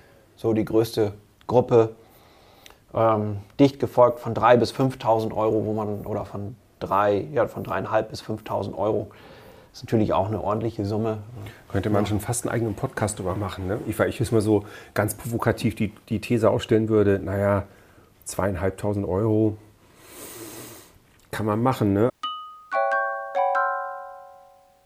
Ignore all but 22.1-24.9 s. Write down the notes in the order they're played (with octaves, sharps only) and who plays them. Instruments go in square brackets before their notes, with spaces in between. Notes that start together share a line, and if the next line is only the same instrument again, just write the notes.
[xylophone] D#6 F#7
C#5 E5 G5 C#6 F#6
C#6 G6
C#5 F#5 G5 B5
C6 E6 F6 G6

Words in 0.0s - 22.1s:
so die größte Gruppe. Ähm, dicht gefolgt von 3.000 bis 5.000 Euro, wo man, oder von 3, ja, von 3.500 bis 5.000 Euro. Das ist natürlich auch eine ordentliche Summe. Könnte man schon fast einen eigenen Podcast darüber machen. Ne? Ich, weil ich jetzt mal so ganz provokativ die, die These aufstellen würde, naja, zweieinhalbtausend Euro kann man machen, ne?